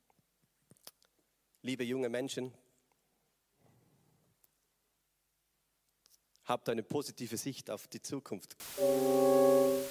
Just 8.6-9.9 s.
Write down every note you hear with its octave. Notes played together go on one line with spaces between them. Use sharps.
C#3 C4 G4 C#5